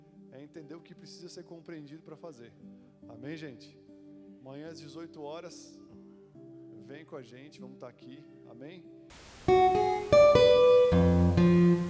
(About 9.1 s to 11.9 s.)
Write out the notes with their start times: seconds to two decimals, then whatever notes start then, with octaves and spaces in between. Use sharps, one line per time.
9.48 F#4
9.75 G#4
10.13 D5
10.35 B4
10.92 F2
11.37 F3